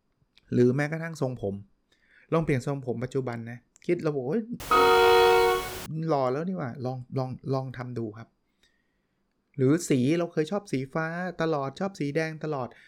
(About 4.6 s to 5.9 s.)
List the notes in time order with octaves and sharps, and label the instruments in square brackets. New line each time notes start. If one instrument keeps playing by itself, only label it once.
[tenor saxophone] F#4 [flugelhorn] A#4 [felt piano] D#6